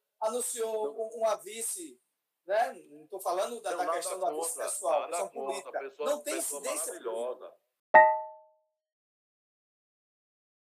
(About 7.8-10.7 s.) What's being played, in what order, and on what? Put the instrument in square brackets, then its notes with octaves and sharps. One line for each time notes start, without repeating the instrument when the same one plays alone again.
[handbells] D#5 F#5 A5 A#6 B6